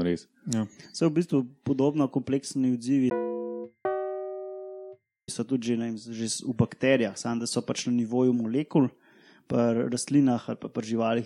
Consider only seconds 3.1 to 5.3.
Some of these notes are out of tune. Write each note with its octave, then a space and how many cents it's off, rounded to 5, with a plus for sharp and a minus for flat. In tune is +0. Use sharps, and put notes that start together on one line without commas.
A3 +0 F4 +0 B4 -15
F#4 +45 D#5 -35